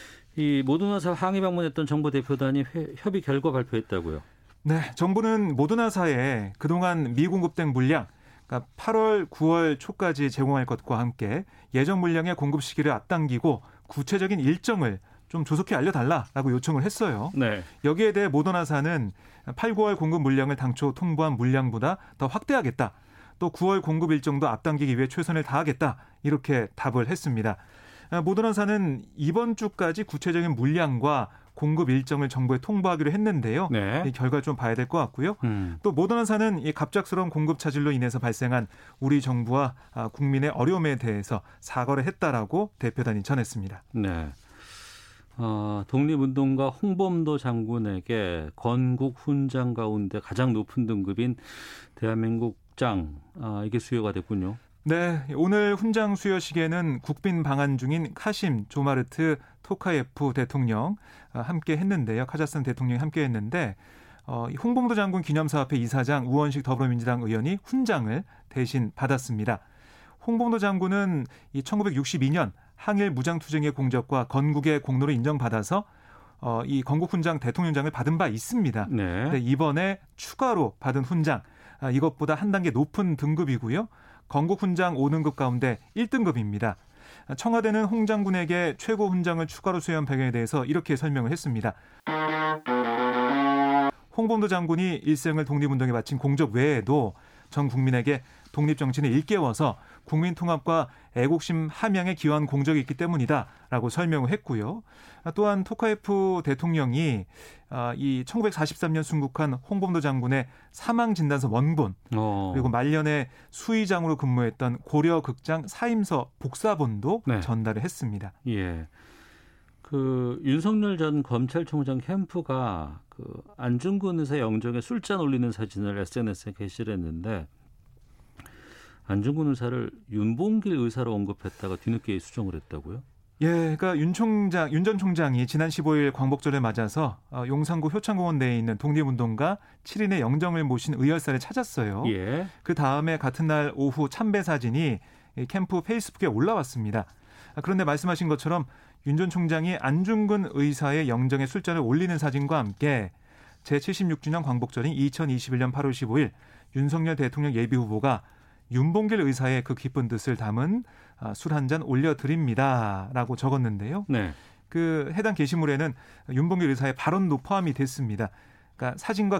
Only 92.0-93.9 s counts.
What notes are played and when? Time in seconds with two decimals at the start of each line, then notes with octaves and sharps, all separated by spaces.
92.09 D#3
92.28 D#3
92.68 B2
92.84 A#2
92.97 B2
93.13 B2
93.29 C#3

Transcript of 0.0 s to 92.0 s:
이 모더나사 항의 방문했던 정부 대표단이 회- 협의 결과 발표했다고요. 네, 정부는 모더나사에 그동안 미공급된 물량, 그러니까 8월, 9월 초까지 제공할 것과 함께 예정 물량의 공급 시기를 앞당기고 구체적인 일정을 좀 조속히 알려달라라고 요청을 했어요. 네. 여기에 대해 모더나사는 8, 9월 공급 물량을 당초 통보한 물량보다 더 확대하겠다. 또 9월 공급 일정도 앞당기기 위해 최선을 다하겠다. 이렇게 답을 했습니다. 아, 모더나사는 이번 주까지 구체적인 물량과 공급 일정을 정부에 통보하기로 했는데요. 네. 이 결과를 좀 봐야 될것 같고요. 음. 또 모더나사는 이 갑작스러운 공급 차질로 인해서 발생한 우리 정부와 아, 국민의 어려움에 대해서 사과를 했다라고 대표단이 전했습니다. 네. 어, 독립운동가 홍범도 장군에게 건국 훈장 가운데 가장 높은 등급인 대한민국 장, 아, 이게 수여가 됐군요. 네, 오늘 훈장 수여식에는 국빈 방한 중인 카심 조마르트 토카예프 대통령 아, 함께 했는데요. 카자흐스탄 대통령이 함께 했는데 어, 이 홍범도 장군 기념사업회 이사장 우원식 더불어민주당 의원이 훈장을 대신 받았습니다. 홍범도 장군은 이 1962년 항일 무장투쟁의 공적과 건국의 공로를 인정받아서 어, 이 건국 훈장 대통령장을 받은 바 있습니다. 네. 네, 이번에 추가로 받은 훈장 아, 이것보다 한 단계 높은 등급이고요. 건국 훈장 5등급 가운데 1등급입니다. 청와대는 홍 장군에게 최고 훈장을 추가로 수여한 배경에 대해서 이렇게 설명을 했습니다.